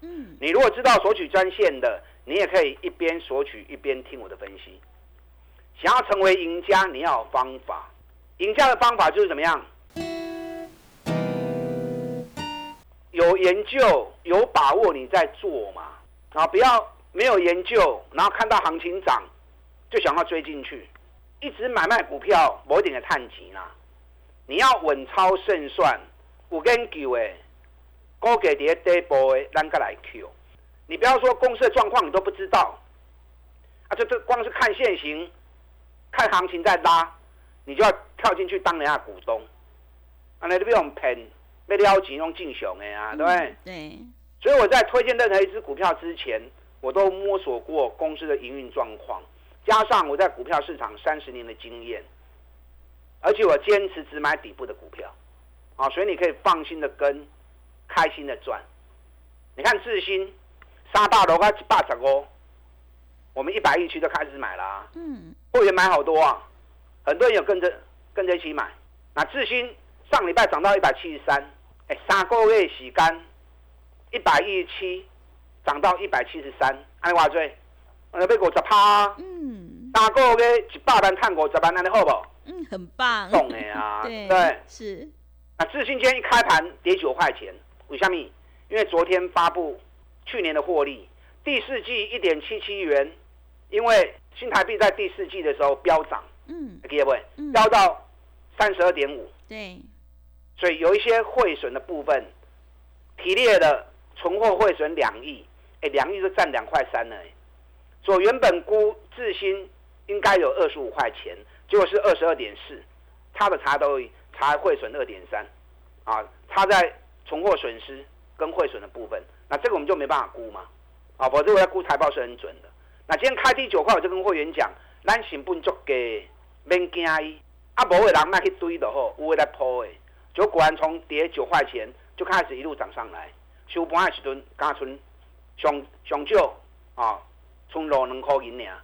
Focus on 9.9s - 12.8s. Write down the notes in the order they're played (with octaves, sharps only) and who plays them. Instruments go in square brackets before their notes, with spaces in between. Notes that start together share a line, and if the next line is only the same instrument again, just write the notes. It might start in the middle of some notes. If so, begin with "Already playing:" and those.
[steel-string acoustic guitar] E4 F#4
C3 E3 G3 A#3 B3 D#4
D4 A#5